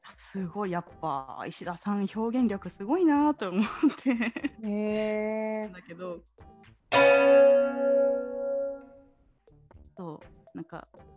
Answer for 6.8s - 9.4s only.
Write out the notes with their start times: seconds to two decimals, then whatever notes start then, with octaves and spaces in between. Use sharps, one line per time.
6.92 B3 C#4 F5 A5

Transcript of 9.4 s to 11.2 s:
そうなんか